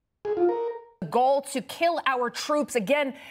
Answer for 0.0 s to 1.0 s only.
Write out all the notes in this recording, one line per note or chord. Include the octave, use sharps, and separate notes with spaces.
G#4
F4
A#4